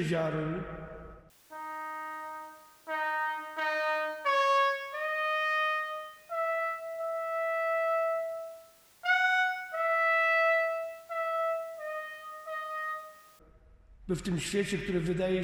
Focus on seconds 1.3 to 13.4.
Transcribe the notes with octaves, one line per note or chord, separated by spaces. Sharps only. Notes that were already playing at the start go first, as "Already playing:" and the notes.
D#4
D#4
D#4
C#5
D#5
E5
E5
F#5
E5
E5
D#5
D#5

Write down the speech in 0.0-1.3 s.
wiarą,